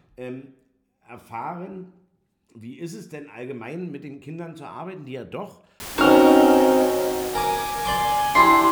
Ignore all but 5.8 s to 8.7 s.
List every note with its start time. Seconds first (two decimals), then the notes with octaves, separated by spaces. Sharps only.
5.98 B2 C4 C#4 D#4 F#4 A#4 F6
7.35 A#4 G#5 D6
7.85 D5 C6 D6
8.35 D4 E4 G4 C6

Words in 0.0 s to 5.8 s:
ähm, erfahren, wie ist es denn allgemein mit den Kindern zu arbeiten, die ja doch